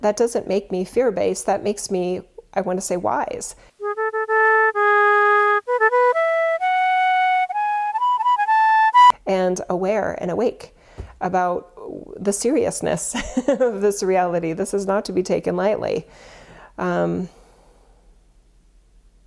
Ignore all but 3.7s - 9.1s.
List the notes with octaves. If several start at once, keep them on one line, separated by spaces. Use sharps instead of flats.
G#4
A4
A4
A4
G#4
B4
A4
B4
E5
F#5
F#5
G#5
A5
B5
A5
B5
G#5
A5
B5